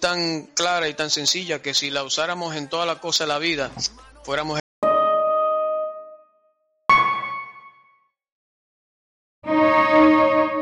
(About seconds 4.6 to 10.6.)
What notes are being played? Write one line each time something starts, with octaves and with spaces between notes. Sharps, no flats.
D#5
C#6
D#4 C#5